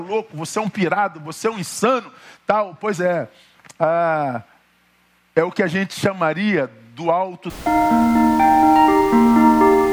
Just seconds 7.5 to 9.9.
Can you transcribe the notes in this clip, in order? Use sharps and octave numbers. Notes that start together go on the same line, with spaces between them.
D#4 F5
A#3
D#4
D#4 G5
D#4
A#5
G4
A#3
D#4
G4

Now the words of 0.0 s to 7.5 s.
louco, você é um pirado, você é um insano, tal. Pois é, ah, é o que a gente chamaria do alto